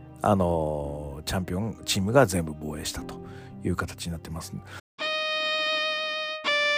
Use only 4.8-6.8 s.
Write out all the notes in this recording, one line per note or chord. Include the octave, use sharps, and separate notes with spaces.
D#5
D5